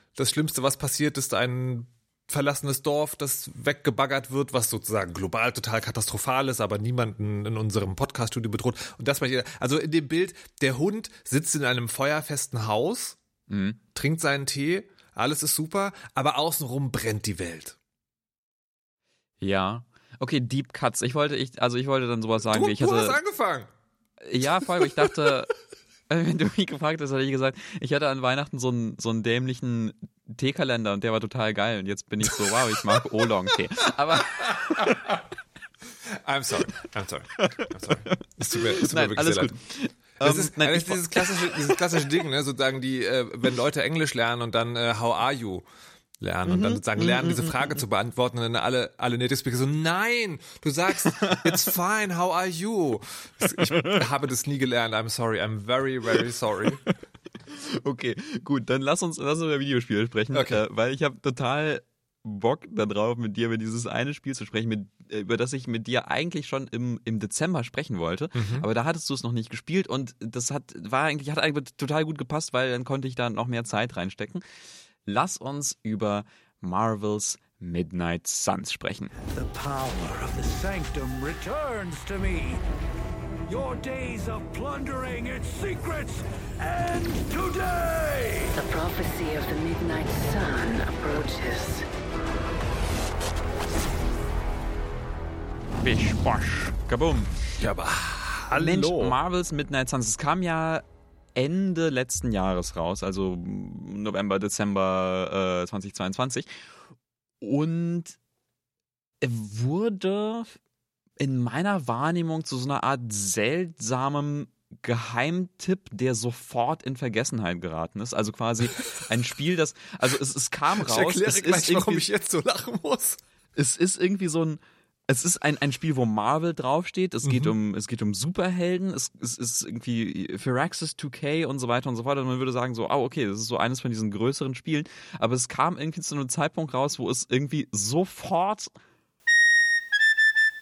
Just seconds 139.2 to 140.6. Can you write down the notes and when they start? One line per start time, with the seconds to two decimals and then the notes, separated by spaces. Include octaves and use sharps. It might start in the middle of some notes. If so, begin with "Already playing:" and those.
139.27 A#6
139.92 G#6
139.99 A6
140.17 A6
140.35 A6